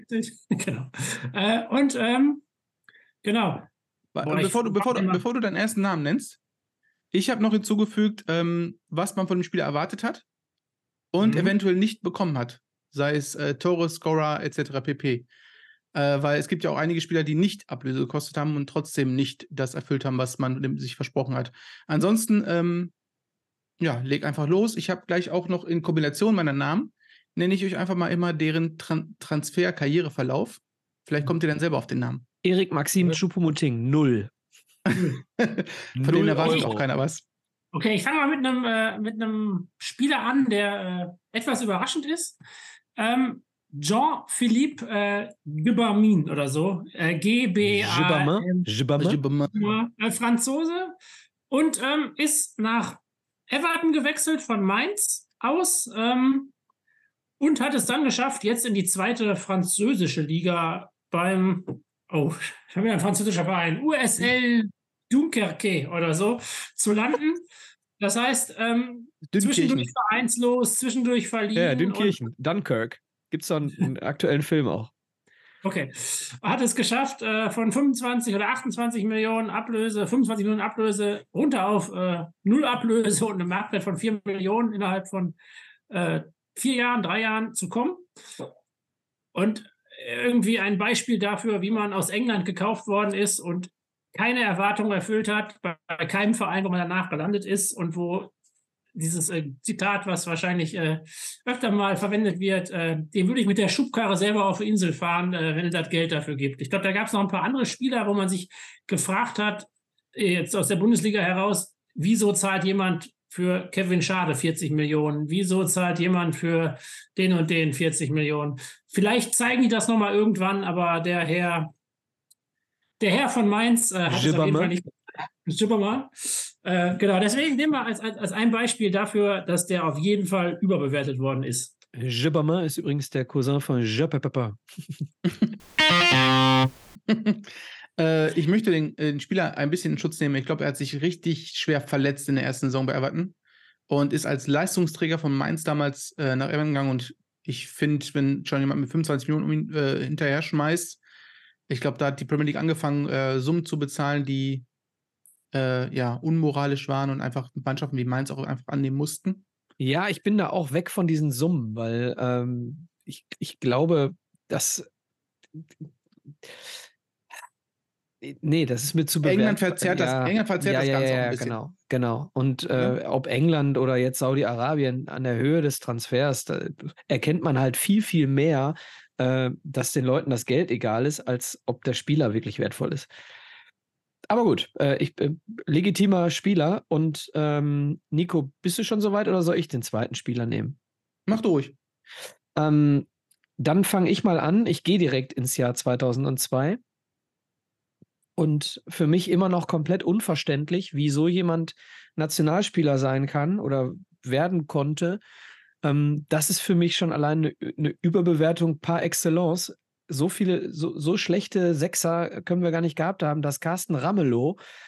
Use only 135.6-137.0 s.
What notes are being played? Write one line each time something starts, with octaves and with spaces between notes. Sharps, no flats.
D#4
F3
F4
C3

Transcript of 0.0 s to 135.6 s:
genau. Äh, und ähm, genau. Boah, bevor, du, bevor, du, bevor du deinen ersten Namen nennst, ich habe noch hinzugefügt, ähm, was man von dem Spieler erwartet hat und mhm. eventuell nicht bekommen hat. Sei es äh, Tore, Scorer etc. pp. Äh, weil es gibt ja auch einige Spieler, die nicht Ablöse gekostet haben und trotzdem nicht das erfüllt haben, was man sich versprochen hat. Ansonsten, ähm, ja, leg einfach los. Ich habe gleich auch noch in Kombination meiner Namen, nenne ich euch einfach mal immer deren Tran Transfer-Karriereverlauf. Vielleicht kommt ihr dann selber auf den Namen. Erik Maxim Choupo-Moting, null. Von denen erwartet auch keiner was. Okay, ich fange mal mit einem äh, mit einem Spieler an, der äh, etwas überraschend ist. Ähm, Jean-Philippe äh, Gubamin oder so. Äh, G-B-A-M. Äh, Franzose. Und ähm, ist nach Everton gewechselt von Mainz aus ähm, und hat es dann geschafft, jetzt in die zweite französische Liga beim, oh, ich habe ja ein französischer Verein, USL Dunkerque oder so, zu landen. Das heißt, ähm, zwischendurch vereinslos, zwischendurch verlieren. Ja, Dünnkirchen, Dunkirk. Gibt es da einen, einen aktuellen Film auch? Okay. Hat es geschafft, äh, von 25 oder 28 Millionen Ablöse, 25 Millionen Ablöse runter auf äh, null Ablöse und eine Marktwert von 4 Millionen innerhalb von äh, vier Jahren, drei Jahren zu kommen. Und irgendwie ein Beispiel dafür, wie man aus England gekauft worden ist und keine Erwartungen erfüllt hat, bei keinem Verein, wo man danach gelandet ist und wo dieses äh, Zitat, was wahrscheinlich äh, öfter mal verwendet wird, äh, den würde ich mit der Schubkarre selber auf die Insel fahren, äh, wenn es das Geld dafür gibt. Ich glaube, da gab es noch ein paar andere Spieler, wo man sich gefragt hat, äh, jetzt aus der Bundesliga heraus, wieso zahlt jemand für Kevin Schade 40 Millionen? Wieso zahlt jemand für den und den 40 Millionen? Vielleicht zeigen die das nochmal irgendwann, aber der Herr, der Herr von Mainz äh, hat es auf jeden Fall nicht. Superman. Äh, genau, deswegen nehmen wir als, als, als ein Beispiel dafür, dass der auf jeden Fall überbewertet worden ist. Jebama ist übrigens der Cousin von Je Papa.